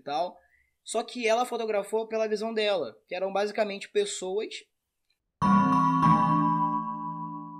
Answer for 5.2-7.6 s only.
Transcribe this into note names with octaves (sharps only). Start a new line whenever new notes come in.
E3 G3 C4 B5 C#6
B5 C#6
E3 A3 D4 B5 C#6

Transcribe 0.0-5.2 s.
tal. Só que ela fotografou pela visão dela, que eram basicamente pessoas